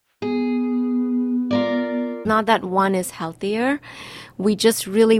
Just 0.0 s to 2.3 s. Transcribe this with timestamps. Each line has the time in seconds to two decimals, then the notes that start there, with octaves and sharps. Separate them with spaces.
0.22 B3 G#4
1.51 F4 A#4 D5